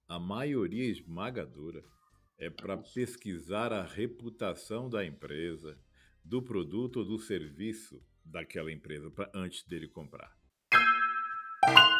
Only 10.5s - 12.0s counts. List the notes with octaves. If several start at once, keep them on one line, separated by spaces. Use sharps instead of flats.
E6 G6 G#6 C7 D#7
C2 G5
C6 F#6 F7